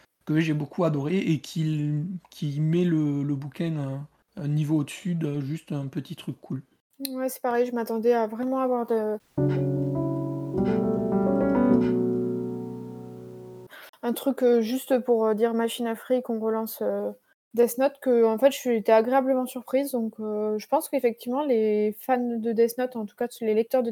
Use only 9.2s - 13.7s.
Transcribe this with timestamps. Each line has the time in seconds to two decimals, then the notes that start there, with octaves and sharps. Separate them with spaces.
9.37 C#3 F#3 D4
9.57 C#4
9.76 D4
9.95 E4
10.54 B2 F#3 G3
10.67 A3
10.83 A3
10.97 A3
11.12 G3
11.26 C#4
11.41 C#4
11.55 B3
11.69 B2 F#3 A3